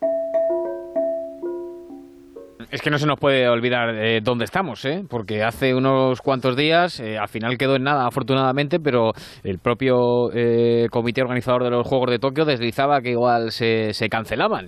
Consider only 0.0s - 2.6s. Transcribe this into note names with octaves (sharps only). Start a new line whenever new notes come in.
C#4 E5
E5
F4 C5
C#5
C#4 E5
F4 C5
C#4
G4 A#4 C#5